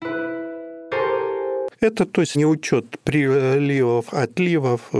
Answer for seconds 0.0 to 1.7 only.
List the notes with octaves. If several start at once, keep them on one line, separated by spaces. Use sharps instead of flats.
E4 B4
G4 A4 A#4 C5 G#5 C#6